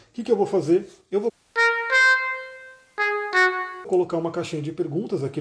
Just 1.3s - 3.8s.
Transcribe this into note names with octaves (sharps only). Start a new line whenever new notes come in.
A#4
C5
G#4
F#4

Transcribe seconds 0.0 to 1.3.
que, que eu vou fazer? Eu vou